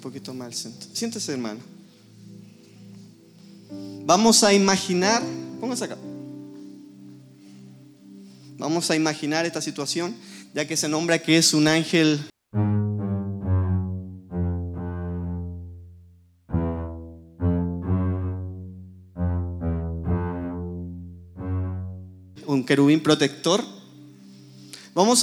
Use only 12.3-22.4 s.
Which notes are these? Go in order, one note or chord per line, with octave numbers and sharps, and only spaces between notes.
G#2
G2
F#2
F2
F2
E2
F2
F#2
F2
E2
F2
F#2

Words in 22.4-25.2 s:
un querubín protector. Vamos